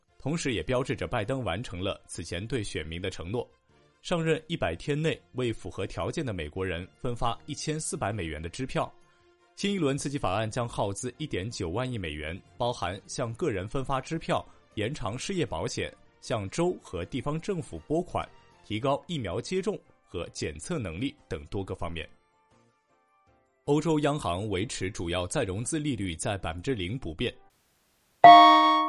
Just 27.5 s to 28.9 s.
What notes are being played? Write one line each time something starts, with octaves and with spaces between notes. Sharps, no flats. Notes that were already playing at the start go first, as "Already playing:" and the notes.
D#4 F5 C#6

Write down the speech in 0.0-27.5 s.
同时也标志着拜登完成了此前对选民的承诺。上任一百天内为符合条件的美国人分发一千四百美元的支票。新一轮刺激法案将耗资一点九万亿美元，包含向个人分发支票、延长失业保险、向州和地方政府拨款、提高疫苗接种和检测能力等多个方面。欧洲央行维持主要再融资利率在百分之零不变。